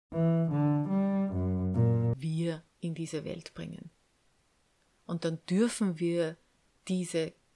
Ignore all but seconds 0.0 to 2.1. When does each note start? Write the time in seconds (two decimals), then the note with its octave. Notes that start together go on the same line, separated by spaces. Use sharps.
0.13 E3
0.52 D3
0.89 G3
1.33 F#2
1.74 A#2